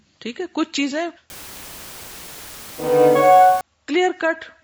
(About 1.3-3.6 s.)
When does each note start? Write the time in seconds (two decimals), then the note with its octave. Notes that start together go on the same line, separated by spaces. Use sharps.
2.79 D3 D#3 B3
3.16 C#5 F#5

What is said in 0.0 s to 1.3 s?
ٹھیک ہے؟ کچھ چیزیں